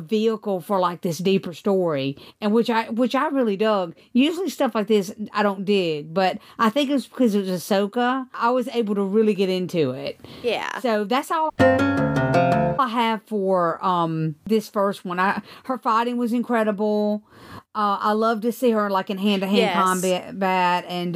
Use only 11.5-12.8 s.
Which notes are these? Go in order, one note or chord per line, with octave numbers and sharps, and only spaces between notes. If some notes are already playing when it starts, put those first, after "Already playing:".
G2 C4
G2 C#4
D2
C3
F3
D2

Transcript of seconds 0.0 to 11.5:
vehicle for like this deeper story, and which I which I really dug. Usually stuff like this I don't dig, but I think it was because it was Ahsoka. I was able to really get into it. Yeah. So that's all